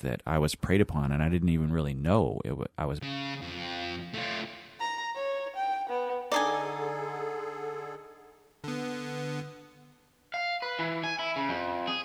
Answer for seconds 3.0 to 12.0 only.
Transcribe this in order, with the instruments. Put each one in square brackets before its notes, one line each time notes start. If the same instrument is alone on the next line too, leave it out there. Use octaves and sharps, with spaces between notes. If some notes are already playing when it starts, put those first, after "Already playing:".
[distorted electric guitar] C#3
F2
A3 F4
[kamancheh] A#5
C#5
G5
B3
[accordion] D3 G#4 A4 [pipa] D4 D5 [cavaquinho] D#4 D#5 G#5
[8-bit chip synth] D3 B3
[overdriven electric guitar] F5
B4
E3
G#5
E4
C#3
F2
G#4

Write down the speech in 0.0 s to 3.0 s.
That I was preyed upon and I didn't even really know it w- I was